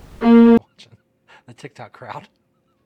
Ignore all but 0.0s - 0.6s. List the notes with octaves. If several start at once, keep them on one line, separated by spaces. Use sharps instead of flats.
A#3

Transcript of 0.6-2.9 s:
watching the TikTok crowd.